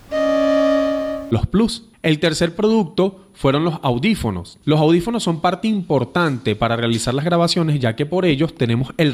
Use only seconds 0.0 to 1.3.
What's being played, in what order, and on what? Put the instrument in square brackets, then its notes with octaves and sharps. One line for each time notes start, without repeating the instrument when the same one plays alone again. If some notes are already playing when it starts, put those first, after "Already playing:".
[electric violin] C#4 D5 [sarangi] D#5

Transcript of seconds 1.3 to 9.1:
los plus. El tercer producto fueron los audífonos. Los audífonos son parte importante para realizar las grabaciones ya que por ellos tenemos el